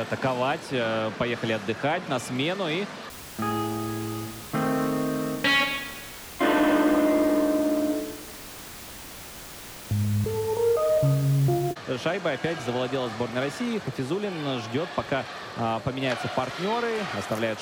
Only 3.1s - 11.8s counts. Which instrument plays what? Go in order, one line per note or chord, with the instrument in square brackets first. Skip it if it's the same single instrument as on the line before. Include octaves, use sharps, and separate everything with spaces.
[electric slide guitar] A2 G#4
D#3 A3 C4
[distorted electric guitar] C#4
[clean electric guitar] G2 A3 D4 D#4 F4
[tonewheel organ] G#2
A4
A#4
D#5
C#3
F4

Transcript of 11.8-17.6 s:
шайба опять завладела сборной России. Хафизулин ждет, пока а, поменяются партнеры, оставляют